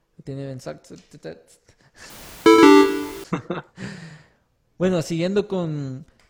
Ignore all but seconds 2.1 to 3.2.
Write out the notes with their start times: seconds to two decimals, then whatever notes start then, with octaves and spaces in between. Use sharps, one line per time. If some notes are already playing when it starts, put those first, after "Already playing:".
2.46 E4 A4
2.58 E4
2.63 D4 G4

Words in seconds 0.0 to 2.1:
tiene